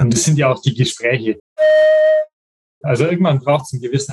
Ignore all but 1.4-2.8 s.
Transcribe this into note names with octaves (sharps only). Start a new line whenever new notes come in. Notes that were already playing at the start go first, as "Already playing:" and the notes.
D#5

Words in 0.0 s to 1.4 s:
Und das sind ja auch die Gespräche.